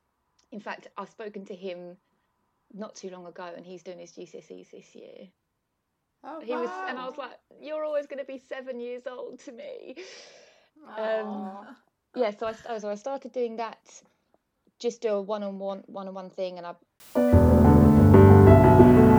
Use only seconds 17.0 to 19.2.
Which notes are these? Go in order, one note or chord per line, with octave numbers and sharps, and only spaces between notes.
B3 D5
E1
D2
D3
A3
G1
G2
D3
B1 E5
B1
B2
A3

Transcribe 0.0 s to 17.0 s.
In fact, I've spoken to him not too long ago and he's doing his GCSEs this year. Oh, He was, and I was like, "You're always going to be seven years old to me." Um, yeah, so I, so I started doing that, just do a one-on-one, one-on-one thing, and I